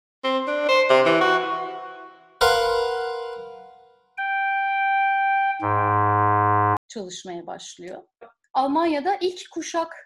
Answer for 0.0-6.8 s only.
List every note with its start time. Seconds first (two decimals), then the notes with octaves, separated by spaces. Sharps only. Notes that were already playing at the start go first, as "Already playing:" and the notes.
0.24 C4
0.47 D4
0.68 C5
0.90 C3
1.06 E3
1.21 F#4
2.41 A#4 B4 F5 F#5 C6
4.18 G5
5.62 G#2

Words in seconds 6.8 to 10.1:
çalışmaya başlıyor. Almanya'da ilk kuşak